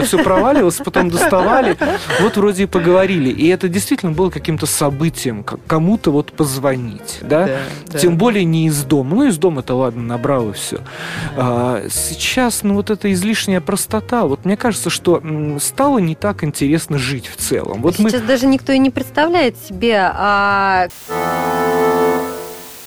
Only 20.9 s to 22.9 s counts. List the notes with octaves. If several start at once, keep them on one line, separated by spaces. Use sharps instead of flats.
F2 E3 B3 A4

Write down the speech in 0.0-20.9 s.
все проваливалось, потом доставали, вот вроде и поговорили, и это действительно было каким-то событием, кому-то вот позвонить, да, да тем да. более не из дома, ну из дома это ладно, набрал и все. А, сейчас, ну вот эта излишняя простота, вот мне кажется, что стало не так интересно жить в целом. Вот Сейчас мы... даже никто и не представляет себе, а